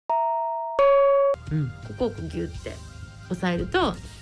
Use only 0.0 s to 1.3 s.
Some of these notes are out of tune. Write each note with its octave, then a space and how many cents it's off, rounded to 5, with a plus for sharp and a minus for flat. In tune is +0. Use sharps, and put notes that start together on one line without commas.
E5 +0 A#5 +0
C#5 +0 C#6 +30